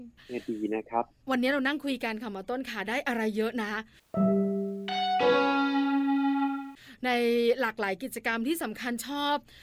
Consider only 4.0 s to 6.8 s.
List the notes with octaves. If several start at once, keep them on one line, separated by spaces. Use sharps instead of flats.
G3 E5
F#5
C#4 B4 C#5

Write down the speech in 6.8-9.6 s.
ในหลากหลายกิจกรรมที่สำคัญชอบ